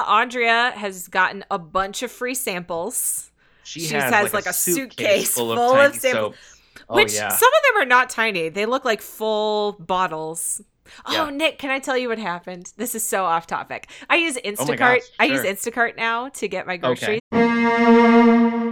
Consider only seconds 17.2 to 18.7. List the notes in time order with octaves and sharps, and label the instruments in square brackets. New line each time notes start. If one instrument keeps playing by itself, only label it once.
[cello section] A#3